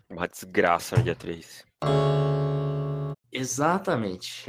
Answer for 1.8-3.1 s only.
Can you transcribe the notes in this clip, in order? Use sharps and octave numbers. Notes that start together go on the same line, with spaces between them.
D2 C#3